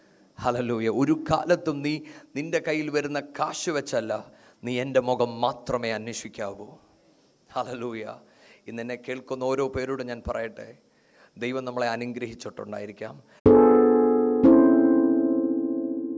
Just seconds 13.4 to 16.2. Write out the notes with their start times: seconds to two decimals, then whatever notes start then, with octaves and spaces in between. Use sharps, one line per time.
13.46 B3 D4 F4 G#4 A4 C5
14.44 C4 C#4 E4 C5